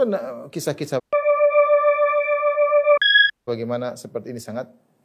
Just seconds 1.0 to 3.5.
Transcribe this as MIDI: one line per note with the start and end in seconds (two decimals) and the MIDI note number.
1.13 2.97 74
3.02 3.29 92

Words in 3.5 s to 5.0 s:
bagaimana seperti ini sangat